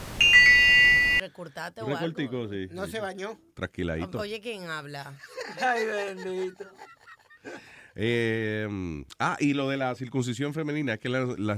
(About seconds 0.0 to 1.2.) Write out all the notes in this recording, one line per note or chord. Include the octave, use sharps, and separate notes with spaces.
D#7 F7
B6
B6 C#7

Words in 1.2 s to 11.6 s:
recortarte o algo? recortico, sí. No se bañó. Tranquiladito. Oye, ¿quién habla? Ay, bendito. Eh, ah, y lo de la circuncisión femenina, es que la- las